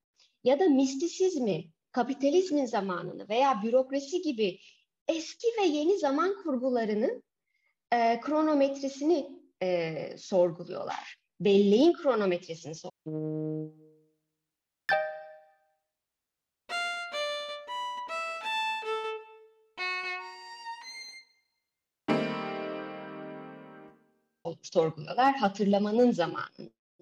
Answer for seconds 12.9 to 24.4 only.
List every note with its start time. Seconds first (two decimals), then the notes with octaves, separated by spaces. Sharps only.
13.07 D#3
14.89 D#5 G5 G6 A6
16.69 F5
17.12 D5
17.68 B5
18.09 E5
18.43 A5
18.84 A4
19.78 F#4
20.21 A#5
20.84 C7
22.08 D#3 G3 A3 A#3 C4 D#4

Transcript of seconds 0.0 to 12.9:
ya da mistisizmi, kapitalizmin zamanını veya bürokrasi gibi eski ve yeni zaman kurgularının e, kronometresini e, sorguluyorlar belleğin kronometresini